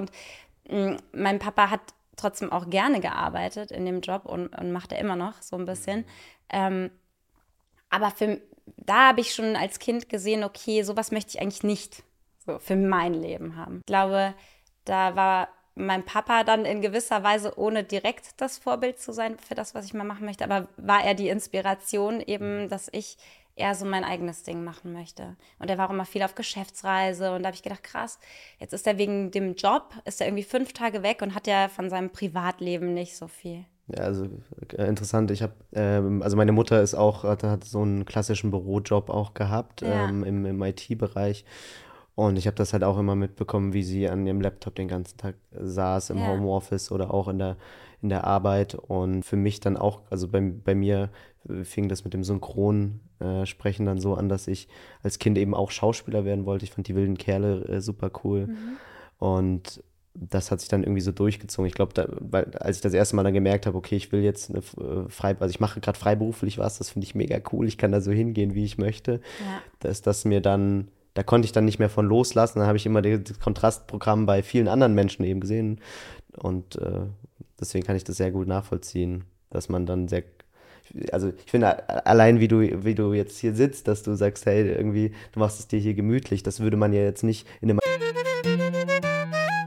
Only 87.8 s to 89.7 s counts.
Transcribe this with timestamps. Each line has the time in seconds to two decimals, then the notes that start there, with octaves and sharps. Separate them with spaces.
87.81 C#5
87.85 E3 C5
88.00 A#4
88.15 B4
88.24 C5
88.34 B4
88.44 F3 A#4
88.58 C5
88.73 C5
88.87 C#5
89.03 E3 D5
89.32 D#5
89.49 G#5